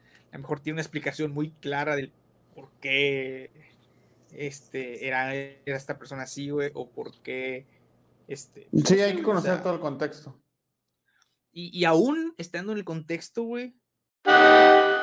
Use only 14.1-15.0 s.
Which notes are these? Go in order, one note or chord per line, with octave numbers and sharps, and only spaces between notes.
D#4 G4 F#5